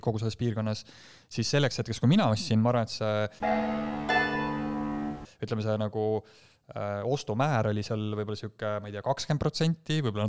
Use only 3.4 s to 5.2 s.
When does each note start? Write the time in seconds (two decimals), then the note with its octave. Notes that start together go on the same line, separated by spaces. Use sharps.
3.43 D2 B4 E5 F#5 G#5
4.09 G#4 A#4 B4 F#5 A5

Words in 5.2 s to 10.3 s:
ütleme see nagu äh, ostumäär oli seal võib-olla niisugune, ma ei tea, kakskümmend protsenti, võib-olla